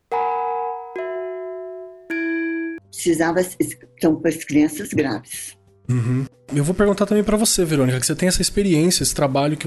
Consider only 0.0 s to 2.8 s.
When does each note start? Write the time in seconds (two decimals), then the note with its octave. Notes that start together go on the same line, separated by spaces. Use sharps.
0.12 A#4 F#5 G#5 A#5 B5
0.96 F#4 E5
2.10 E4 G#6 D7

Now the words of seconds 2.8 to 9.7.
precisava são para as crianças graves. Uhum. Eu vou perguntar também para você, Verônica, que você tem essa experiência, esse trabalho que